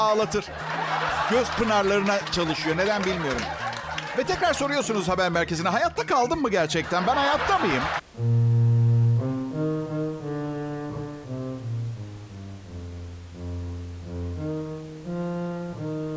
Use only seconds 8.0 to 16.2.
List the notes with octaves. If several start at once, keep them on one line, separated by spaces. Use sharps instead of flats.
A#2
C3
D#3
D#3
D3
D3
C3
A#2
G#2
G2
F2
F2
F2
D#3
F3
D#3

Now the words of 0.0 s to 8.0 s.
ağlatır. Göz pınarlarına çalışıyor. Neden bilmiyorum. Ve tekrar soruyorsunuz haber merkezine. Hayatta kaldım mı gerçekten? Ben hayatta mıyım?